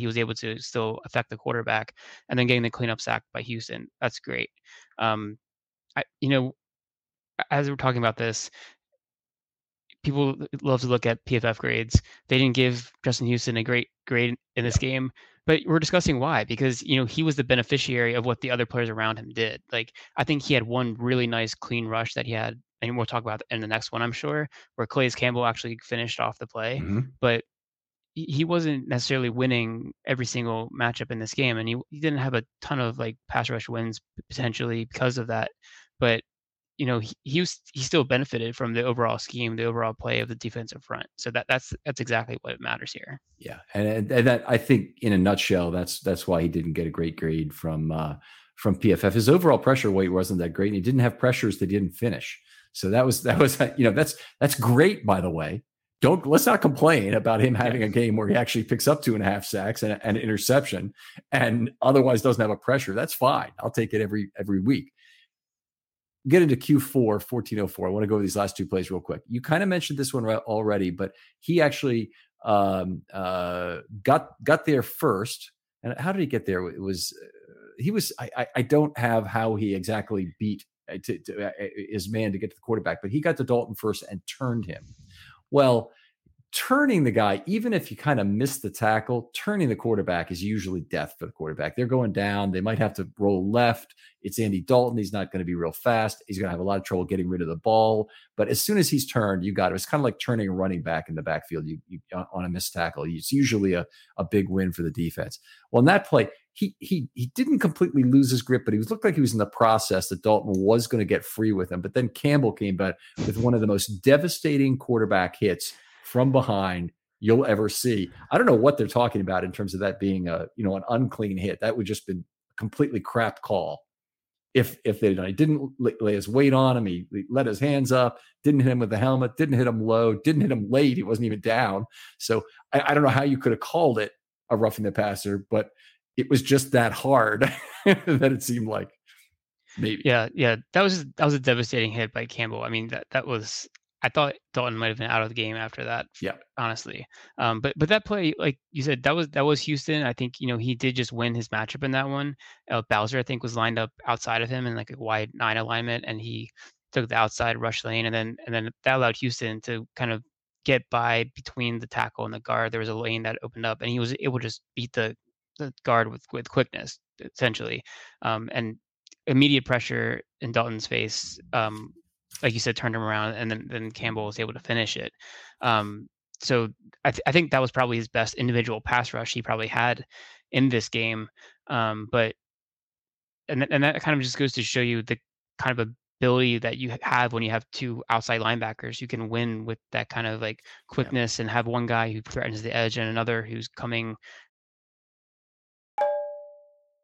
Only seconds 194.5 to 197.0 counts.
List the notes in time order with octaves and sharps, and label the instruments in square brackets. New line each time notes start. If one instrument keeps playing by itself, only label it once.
[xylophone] D5 G#5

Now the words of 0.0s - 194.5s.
he was able to still affect the quarterback, and then getting the cleanup sack by Houston. That's great. Um, I you know, as we're talking about this, people love to look at PFF grades. They didn't give Justin Houston a great grade in this game, but we're discussing why because you know he was the beneficiary of what the other players around him did. Like I think he had one really nice clean rush that he had, and we'll talk about in the next one, I'm sure, where Calais Campbell actually finished off the play, mm-hmm. but he wasn't necessarily winning every single matchup in this game, and he, he didn't have a ton of like pass rush wins potentially because of that. But you know, he, he was he still benefited from the overall scheme, the overall play of the defensive front. So that that's that's exactly what matters here. Yeah, and, and that I think in a nutshell, that's that's why he didn't get a great grade from uh, from PFF. His overall pressure weight wasn't that great, and he didn't have pressures that didn't finish. So that was that was you know that's that's great by the way. Don't let's not complain about him having a game where he actually picks up two and a half sacks and, an interception, and otherwise doesn't have a pressure. That's fine. I'll take it every every week get into Q4 1404. I want to go over these last two plays real quick. You kind of mentioned this one already, but he actually um, uh, got got there first. And how did he get there? It was uh, he was. I, I don't have how he exactly beat to, to, uh, his man to get to the quarterback, but he got to Dalton first and turned him. Well, turning the guy, even if you kind of miss the tackle, turning the quarterback is usually death for the quarterback. They're going down. They might have to roll left. It's Andy Dalton. He's not going to be real fast. He's going to have a lot of trouble getting rid of the ball. But as soon as he's turned, you got it. It's kind of like turning a running back in the backfield you, you on a missed tackle. It's usually a, a big win for the defense. Well, in that play, he he he didn't completely lose his grip, but he was looked like he was in the process that Dalton was going to get free with him. But then Campbell came back with one of the most devastating quarterback hits from behind you'll ever see. I don't know what they're talking about in terms of that being a you know an unclean hit. That would just been a completely crap call. If if they he didn't lay his weight on him, he, he let his hands up, didn't hit him with the helmet, didn't hit him low, didn't hit him late. He wasn't even down. So I, I don't know how you could have called it a roughing the passer, but it was just that hard that it seemed like maybe. Yeah, yeah, that was that was a devastating hit by Campbell. I mean, that that was I thought Dalton might have been out of the game after that. Yeah, honestly. Um, but but that play, like you said, that was that was Houston. I think you know he did just win his matchup in that one. Uh, Bowser, I think, was lined up outside of him in like a wide nine alignment, and he took the outside rush lane, and then and then that allowed Houston to kind of get by between the tackle and the guard. There was a lane that opened up, and he was able to just beat the the guard with with quickness essentially, um, and immediate pressure in Dalton's face um, like you said, turned him around, and then then Campbell was able to finish it. Um, so I, th- I think that was probably his best individual pass rush he probably had in this game. Um, but and th- and that kind of just goes to show you the kind of ability that you have when you have two outside linebackers. You can win with that kind of like quickness and have one guy who threatens the edge and another who's coming,